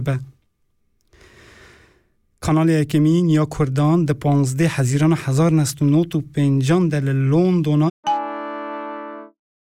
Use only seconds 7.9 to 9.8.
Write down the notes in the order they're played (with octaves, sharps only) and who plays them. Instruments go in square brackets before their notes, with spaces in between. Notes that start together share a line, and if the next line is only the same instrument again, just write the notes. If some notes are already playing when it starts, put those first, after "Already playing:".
[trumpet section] A3 D4 E4 [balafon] G#5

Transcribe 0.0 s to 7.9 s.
به کانال یکمین یا کردان ده پانزده حزیران هزار نست و پنجان دل لندونا